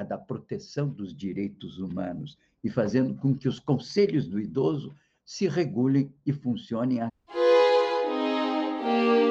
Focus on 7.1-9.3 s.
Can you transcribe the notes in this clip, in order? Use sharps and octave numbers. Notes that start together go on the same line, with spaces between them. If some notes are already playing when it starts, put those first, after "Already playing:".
F4 G#4 B4
C4 D#4 G#4
A#3 D4 G4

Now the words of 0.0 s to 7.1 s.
da proteção dos direitos humanos e fazendo com que os conselhos do idoso se regulem e funcionem à